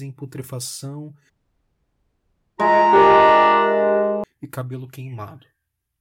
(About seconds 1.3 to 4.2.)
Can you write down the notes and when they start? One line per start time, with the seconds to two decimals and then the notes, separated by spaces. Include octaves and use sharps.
2.60 G#3 F4 E5 A#5
2.93 D4 G4 A#4